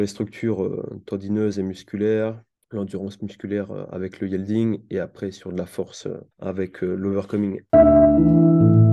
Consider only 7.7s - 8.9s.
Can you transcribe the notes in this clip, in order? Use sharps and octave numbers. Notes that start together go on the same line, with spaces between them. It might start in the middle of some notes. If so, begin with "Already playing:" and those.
D2 E5
E3
A2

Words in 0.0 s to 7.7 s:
les structures euh, tendineuses et musculaires, l'endurance musculaire euh, avec le yielding et après sur de la force avec l'overcoming.